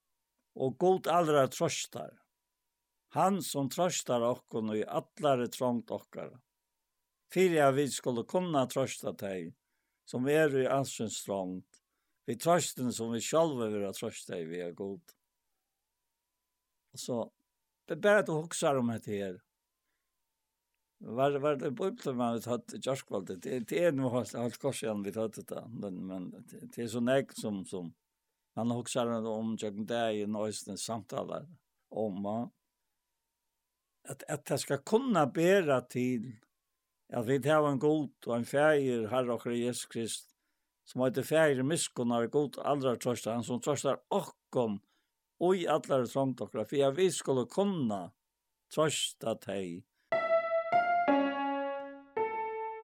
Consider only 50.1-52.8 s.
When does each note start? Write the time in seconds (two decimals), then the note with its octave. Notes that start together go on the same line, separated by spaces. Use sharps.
50.12 E5
50.72 F5
51.08 C#4
52.17 A4